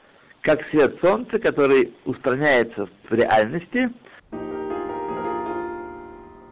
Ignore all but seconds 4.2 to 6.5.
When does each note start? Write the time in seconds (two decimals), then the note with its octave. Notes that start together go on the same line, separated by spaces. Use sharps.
4.32 A#1 A#2 F3 D#4 G4
4.51 G4 A#4
4.70 F4 G#4
4.89 G4 A#4
5.08 A#1 A#2 F3 G#4
5.17 A#4
5.24 F4 G#4
5.46 F4 G#4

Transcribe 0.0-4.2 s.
как свет солнца, который устраняется в реальности,